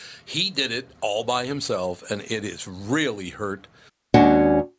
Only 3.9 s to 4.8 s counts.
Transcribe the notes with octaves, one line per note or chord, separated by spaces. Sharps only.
D#2 G#3 C#4 D4 F#4 F#5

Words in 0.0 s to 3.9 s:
he did it all by himself, and it has really hurt